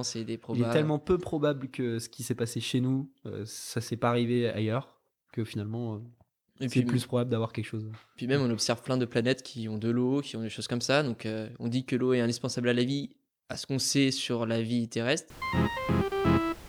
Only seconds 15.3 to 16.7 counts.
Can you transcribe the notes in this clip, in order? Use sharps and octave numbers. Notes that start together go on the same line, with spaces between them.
C6
F2 C3 E3 G#3 A#5
A#5
C5
F2 C3 E3 G#3
G4
G4
F2 C3 E3 G#3 E4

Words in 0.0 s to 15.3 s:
C'est des il probas. est tellement peu probable que ce qui s'est passé chez nous, euh, ça s'est pas arrivé ailleurs, que finalement euh, c'est plus probable d'avoir quelque chose. puis même, on observe plein de planètes qui ont de l'eau, qui ont des choses comme ça. Donc, euh, on dit que l'eau est indispensable à la vie, à ce qu'on sait sur la vie terrestre.